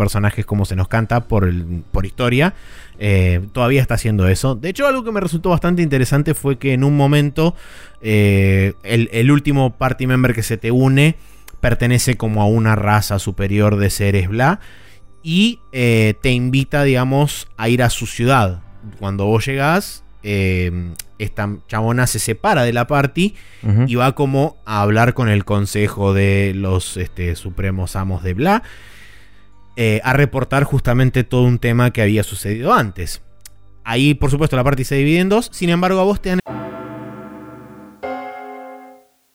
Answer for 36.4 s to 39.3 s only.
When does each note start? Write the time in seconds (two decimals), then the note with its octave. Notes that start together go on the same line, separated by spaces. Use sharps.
36.46 D2 G#2 B2 E5 A5
38.03 C4 G#4 C5 C#5 F5 F#5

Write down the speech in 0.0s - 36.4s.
personajes como se nos canta por, el- por historia. Eh, todavía está haciendo eso. De hecho, algo que me resultó bastante interesante fue que en un momento eh, el, el último party member que se te une pertenece como a una raza superior de seres bla y eh, te invita, digamos, a ir a su ciudad. cuando vos llegás, eh, esta chabona se separa de la party y va como a hablar con el consejo de los este, supremos amos de Bla, eh, a reportar justamente todo un tema que había sucedido antes. Ahí, por supuesto, la party se divide en dos, sin embargo, a vos te dan